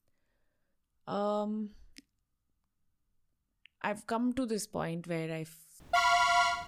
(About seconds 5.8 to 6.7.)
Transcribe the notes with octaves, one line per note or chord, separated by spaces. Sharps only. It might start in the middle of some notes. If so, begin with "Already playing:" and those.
F5 B5 C#6 F6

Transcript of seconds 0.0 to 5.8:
um i've come to this point where i've